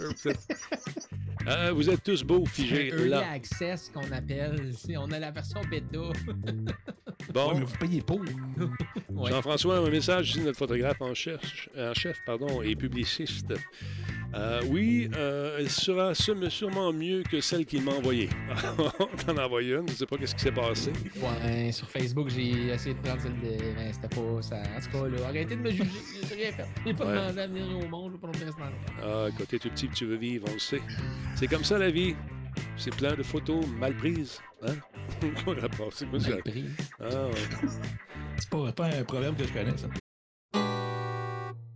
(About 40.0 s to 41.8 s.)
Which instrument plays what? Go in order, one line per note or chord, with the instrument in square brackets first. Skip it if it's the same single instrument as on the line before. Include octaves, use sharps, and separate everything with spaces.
[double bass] A#2 [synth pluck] G#3 [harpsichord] D4 B4 [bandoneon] F#4 G4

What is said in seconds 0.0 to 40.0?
Vous êtes, Euh, vous êtes tous beaux, figés Early là. access qu'on appelle. On a la version bêta. Bon, Ouais, mais vous payez pour. Ouais. Jean-François, un message ici, notre photographe en chef, en chef pardon, et publiciste. Euh, oui, euh, elle sera sûre- sûrement mieux que celle qu'il m'a envoyée. T'en as envoyé une, je ne sais pas ce qui s'est passé. Ouais, sur Facebook, j'ai essayé de prendre celle de. Mais c'était pas ça. En tout cas, là, arrêtez de me juger. J'ai rien fait. J'ai pas Ouais. demandé à venir au monde. Je pas camp. Ah, côté tout petit, tu veux vivre, on le sait. C'est comme ça la vie. C'est plein de photos mal prises. Hein? C'est? Mal pris. Ah, ouais. C'est pas, pas un proverbe que je connais, ça.